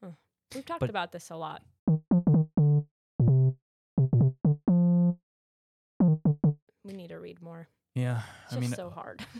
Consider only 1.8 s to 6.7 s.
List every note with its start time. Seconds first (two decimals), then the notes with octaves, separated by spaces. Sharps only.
1.88 D#3
2.11 F3
2.27 D3
2.34 D#3
2.57 D3
3.20 A#2
3.28 C3
3.98 C3
4.13 A#2
4.21 C3
4.45 D3
4.68 F3
6.00 F3
6.08 D#3
6.25 D3
6.44 D3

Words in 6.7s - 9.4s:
We need to read more. Yeah, It's I mean, so hard.